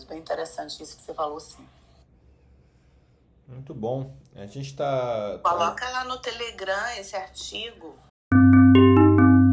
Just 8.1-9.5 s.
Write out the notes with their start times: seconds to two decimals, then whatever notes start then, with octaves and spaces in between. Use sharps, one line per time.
8.31 G2 C4
8.53 C4
8.75 G4
8.97 D#4
9.18 C4